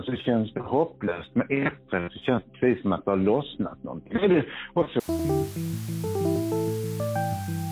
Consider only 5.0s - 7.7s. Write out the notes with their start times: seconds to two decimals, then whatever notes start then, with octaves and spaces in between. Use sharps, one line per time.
5.08 E2 E4
5.19 E4
5.25 D3 G4
5.40 G2
5.56 E3
5.73 A2
5.89 E3
6.04 G2 A4
6.15 G4
6.21 E3 E4
6.36 A2 E4
6.52 E3 A4
6.68 A2
6.84 E3
7.00 A2 D5
7.16 E3 G5
7.31 G2
7.48 E3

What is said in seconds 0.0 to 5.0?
så känns det hopplöst men efter så känns det precis som att det har lossnat någonting. Det är också